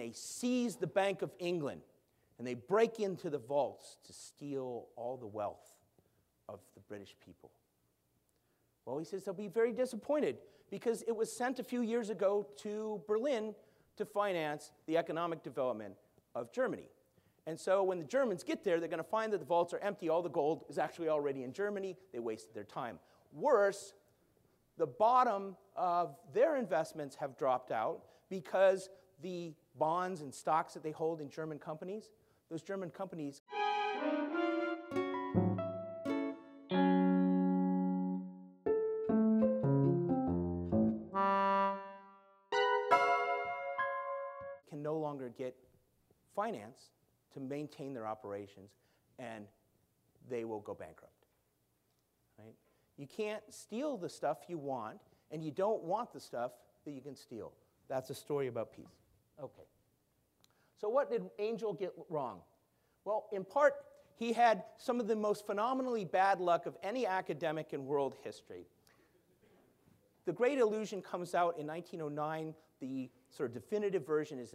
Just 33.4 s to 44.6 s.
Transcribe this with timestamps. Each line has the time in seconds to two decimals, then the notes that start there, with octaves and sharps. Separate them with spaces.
33.51 G#4 G5 G#5 B5
33.99 C4 D4 D#4
34.31 E4 F4 D5 F5
34.91 C#4 F#4 C#5
35.14 B5
35.35 G#2 F3 F#3
35.58 E5
36.05 C#4 E4 A4
36.71 F#3 C#4
38.66 A4
39.09 A3
39.42 C5
39.63 C#3
39.83 F3
40.09 C4
40.27 F2
40.72 A1
41.15 G3
42.52 G#4 B4 G5 A#5 B5 F#6
42.91 C#5 F5 B5 E6
43.78 C6 G#6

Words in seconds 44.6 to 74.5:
can no longer get finance to maintain their operations, and they will go bankrupt. Right? You can't steal the stuff you want, and you don't want the stuff that you can steal. That's a story about peace. Okay. So, what did Angell get wrong? Well, in part, he had some of the most phenomenally bad luck of any academic in world history. The Great Illusion comes out in 1909. The sort of definitive version is